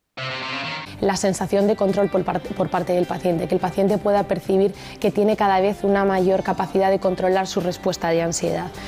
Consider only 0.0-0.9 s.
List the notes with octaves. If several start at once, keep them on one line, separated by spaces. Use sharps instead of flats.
C3
C3
C3
C#3
D#3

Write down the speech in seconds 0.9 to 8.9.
la sensación de control por parte del paciente, que el paciente pueda percibir que tiene cada vez una mayor capacidad de controlar su respuesta de ansiedad.